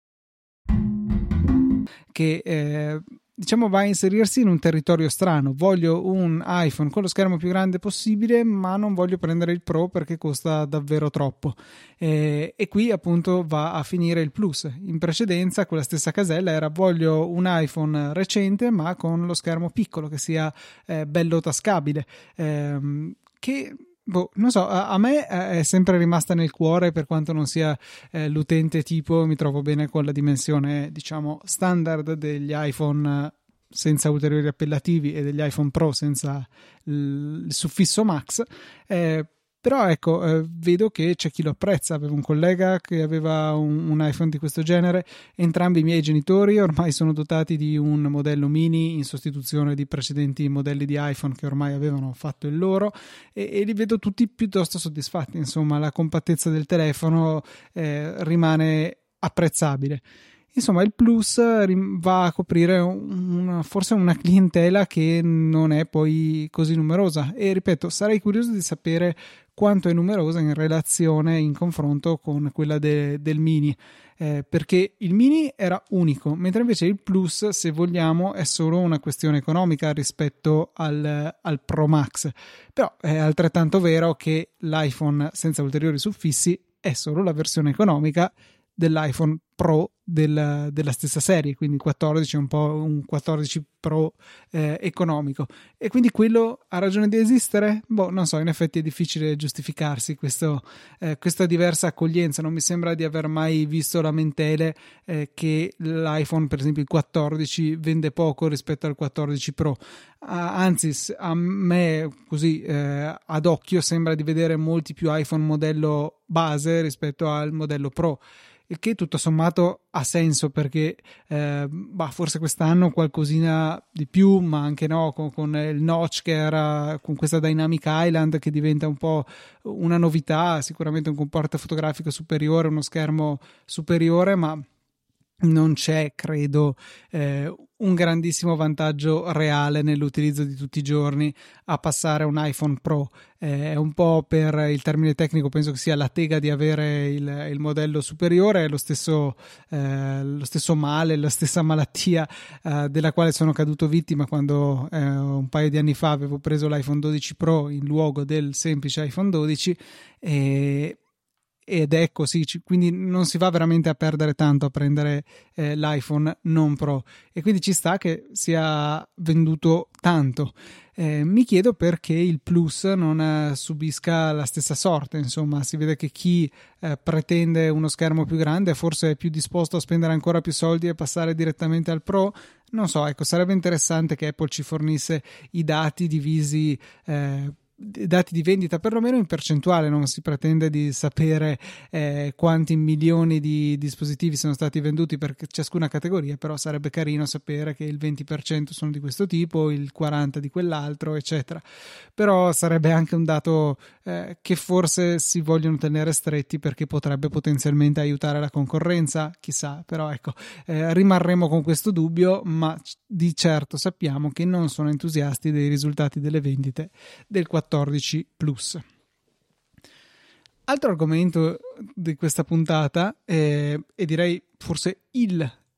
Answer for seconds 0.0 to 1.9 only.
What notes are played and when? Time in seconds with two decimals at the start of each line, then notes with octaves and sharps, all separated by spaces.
0.69 A#2 G#3
1.10 D#1 A#1
1.31 E2
1.48 C4 E4
1.70 G#3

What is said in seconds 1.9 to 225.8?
che eh, diciamo va a inserirsi in un territorio strano. Voglio un iPhone con lo schermo più grande possibile, ma non voglio prendere il Pro perché costa davvero troppo. Eh, e qui appunto va a finire il Plus. In precedenza, quella stessa casella era voglio un iPhone recente, ma con lo schermo piccolo che sia eh, bello tascabile. Eh, che Boh, non so, a, a, me è sempre rimasta nel cuore per quanto non sia eh, l'utente tipo, mi trovo bene con la dimensione, diciamo, standard degli iPhone senza ulteriori appellativi e degli iPhone Pro senza il suffisso Max. Eh, però ecco, eh, vedo che c'è chi lo apprezza. Avevo un collega che aveva un, un, iPhone di questo genere. Entrambi i miei genitori ormai sono dotati di un modello mini in sostituzione di precedenti modelli di iPhone che ormai avevano fatto il loro e, e li vedo tutti piuttosto soddisfatti. Insomma, la compattezza del telefono eh, rimane apprezzabile. Insomma, il Plus va a coprire una, forse una clientela che non è poi così numerosa. E ripeto, sarei curioso di sapere quanto è numerosa in relazione, in confronto con quella de, del Mini. Eh, perché il Mini era unico, mentre invece il Plus, se vogliamo, è solo una questione economica rispetto al, al Pro Max. Però è altrettanto vero che l'iPhone senza ulteriori suffissi è solo la versione economica dell'iPhone Pro del, della stessa serie, quindi 14 è un po' un 14 Pro eh, economico. E quindi quello ha ragione di esistere? Boh, non so, in effetti è difficile giustificarsi questo, eh, questa diversa accoglienza. Non mi sembra di aver mai visto lamentele eh, che l'iPhone, per esempio il 14, vende poco rispetto al 14 Pro. anzi, a me così eh, ad occhio sembra di vedere molti più iPhone modello base rispetto al modello Pro il che tutto sommato ha senso perché eh, bah, forse quest'anno qualcosina di più, ma anche no, con, con, il notch che era con questa Dynamic Island che diventa un po' una novità, sicuramente un comporto fotografico superiore, uno schermo superiore, ma non c'è, credo, eh, un grandissimo vantaggio reale nell'utilizzo di tutti i giorni a passare un iPhone Pro. Eh, è un po' per il termine tecnico, penso che sia la tega di avere il, il modello superiore, è lo stesso, eh, lo stesso male, la stessa malattia eh, della quale sono caduto vittima quando eh, un paio di anni fa avevo preso l'iPhone 12 Pro in luogo del semplice iPhone 12 e ed è così, quindi non si va veramente a perdere tanto a prendere eh, l'iPhone non Pro e quindi ci sta che sia venduto tanto. Eh, mi chiedo perché il Plus non eh, subisca la stessa sorte, insomma, si vede che chi eh, pretende uno schermo più grande forse è più disposto a spendere ancora più soldi e passare direttamente al Pro. Non so, ecco, sarebbe interessante che Apple ci fornisse i dati divisi eh, dati di vendita, perlomeno in percentuale, non si pretende di sapere eh, quanti milioni di dispositivi sono stati venduti per ciascuna categoria, però sarebbe carino sapere che il 20% sono di questo tipo, il 40% di quell'altro, eccetera. Però sarebbe anche un dato eh, che forse si vogliono tenere stretti perché potrebbe potenzialmente aiutare la concorrenza, chissà, però ecco, eh, rimarremo con questo dubbio, ma di certo sappiamo che non sono entusiasti dei risultati delle vendite del 14 14 Plus. Altro argomento di questa puntata, eh, e direi forse il